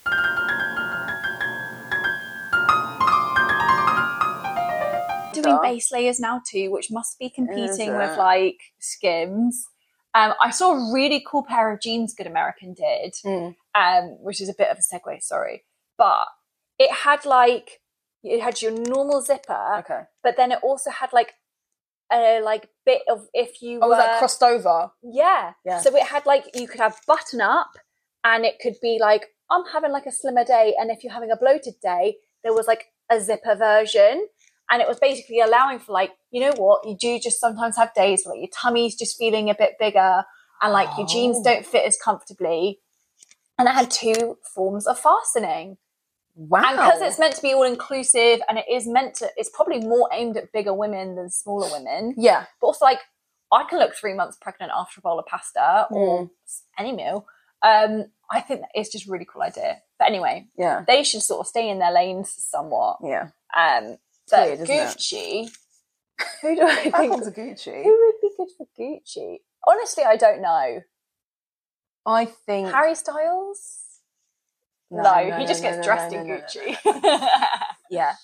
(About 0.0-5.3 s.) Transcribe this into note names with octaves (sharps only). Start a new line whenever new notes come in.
F6
G6
F6
G6
F6
G#6
G6
F6
F6
G#6
G6
G#6
G#6
G6
F6
D#6
C6
D#6
D6
G6
G#6
A#5
C6
D6
D#6
F6
D#6
G5
F5
D#5
D5
F5
G5